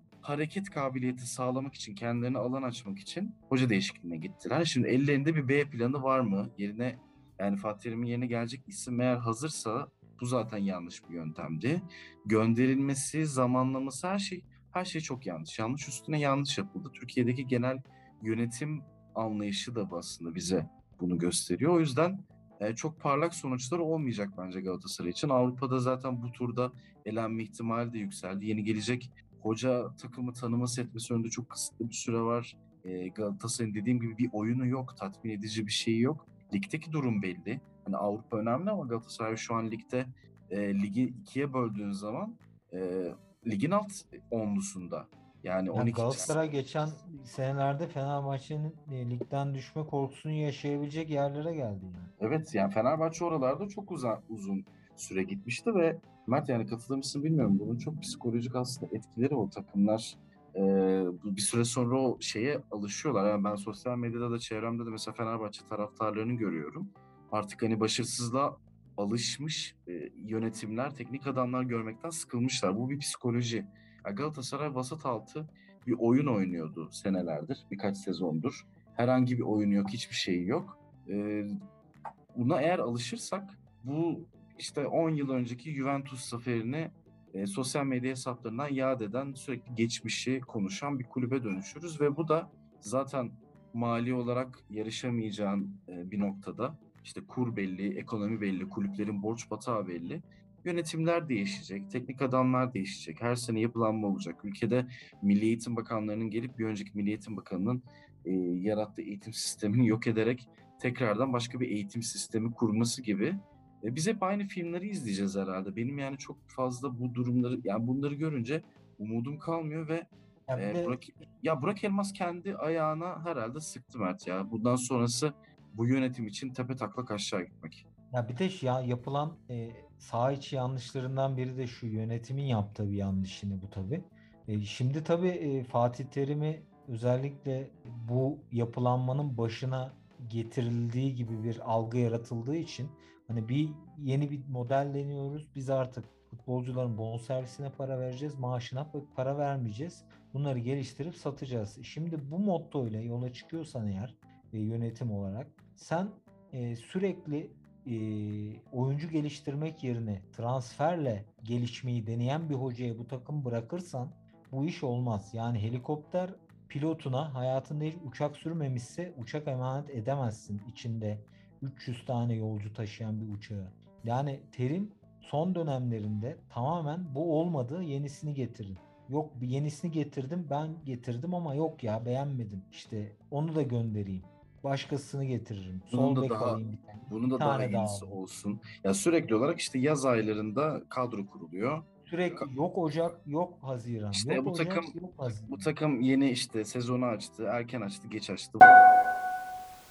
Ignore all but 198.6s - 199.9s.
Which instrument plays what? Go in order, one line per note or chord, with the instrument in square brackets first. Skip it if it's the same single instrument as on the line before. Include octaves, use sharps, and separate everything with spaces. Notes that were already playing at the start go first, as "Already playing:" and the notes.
[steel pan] F#5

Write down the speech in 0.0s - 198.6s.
hareket kabiliyeti sağlamak için, kendilerine alan açmak için hoca değişikliğine gittiler. Şimdi ellerinde bir B planı var mı? Yerine yani Fatih Terim'in yerine gelecek isim eğer hazırsa bu zaten yanlış bir yöntemdi. Gönderilmesi, zamanlaması her şey her şey çok yanlış. Yanlış üstüne yanlış yapıldı. Türkiye'deki genel yönetim anlayışı da aslında bize bunu gösteriyor. O yüzden e, çok parlak sonuçlar olmayacak bence Galatasaray için. Avrupa'da zaten bu turda elenme ihtimali de yükseldi. Yeni gelecek hoca takımı tanıması etmesi önünde çok kısıtlı bir süre var. E, Galatasaray'ın dediğim gibi bir oyunu yok, tatmin edici bir şeyi yok. Ligdeki durum belli. Hani Avrupa önemli ama Galatasaray şu an ligde e, ligi ikiye böldüğün zaman e, ligin alt onlusunda. Yani, yani 12 Galatasaray geçen senelerde Fenerbahçe'nin e, ligden düşme korkusunu yaşayabilecek yerlere geldi yani. Evet yani Fenerbahçe oralarda çok uzun uzun süre gitmişti ve Mert yani katılır mısın bilmiyorum. Bunun çok psikolojik aslında etkileri o takımlar e, bir süre sonra o şeye alışıyorlar. Yani ben sosyal medyada da çevremde de mesela Fenerbahçe taraftarlarını görüyorum. Artık hani başarısızlığa alışmış e, yönetimler, teknik adamlar görmekten sıkılmışlar. Bu bir psikoloji. Yani Galatasaray vasat altı bir oyun oynuyordu senelerdir, birkaç sezondur. Herhangi bir oyun yok, hiçbir şeyi yok. E, buna eğer alışırsak bu işte 10 yıl önceki Juventus zaferini e, sosyal medya hesaplarından yad eden, sürekli geçmişi konuşan bir kulübe dönüşürüz ve bu da zaten mali olarak yarışamayacağın e, bir noktada işte kur belli, ekonomi belli, kulüplerin borç batağı belli. Yönetimler değişecek, teknik adamlar değişecek, her sene yapılanma olacak. Ülkede Milli Eğitim Bakanlarının gelip bir önceki Milli Eğitim Bakanı'nın e, yarattığı eğitim sistemini yok ederek tekrardan başka bir eğitim sistemi kurması gibi e, biz hep aynı filmleri izleyeceğiz herhalde. Benim yani çok fazla bu durumları, yani bunları görünce umudum kalmıyor ve ya, e. Burak, ya Burak Elmas kendi ayağına herhalde sıktı Mert ya. Bundan sonrası bu yönetim için tepe taklak aşağı gitmek. Ya bir de ya yapılan e, sağ içi yanlışlarından biri de şu yönetimin yaptığı bir yanlış yine bu tabi. E, şimdi tabi e, Fatih Terim'i özellikle bu yapılanmanın başına getirildiği gibi bir algı yaratıldığı için hani bir yeni bir model deniyoruz. Biz artık futbolcuların bonservisine para vereceğiz, maaşına para vermeyeceğiz. Bunları geliştirip satacağız. Şimdi bu motto ile yola çıkıyorsan eğer e, yönetim olarak sen e, sürekli e, oyuncu geliştirmek yerine transferle gelişmeyi deneyen bir hocaya bu takım bırakırsan bu iş olmaz. Yani helikopter pilotuna hayatında hiç uçak sürmemişse uçak emanet edemezsin içinde 300 tane yolcu taşıyan bir uçağı. Yani terim son dönemlerinde tamamen bu olmadı yenisini getirin. Yok bir yenisini getirdim ben getirdim ama yok ya beğenmedim. İşte onu da göndereyim. Başkasını getiririm. Bunun da daha bir tane. bunun da bir daha iyisi daha olsun. Ya sürekli olarak işte yaz aylarında kadro kuruluyor. Sürekli yok Ocak, yok Haziran. İşte yok bu Ocak, takım yok Haziran. bu takım yeni işte sezonu açtı, erken açtı, geç açtı.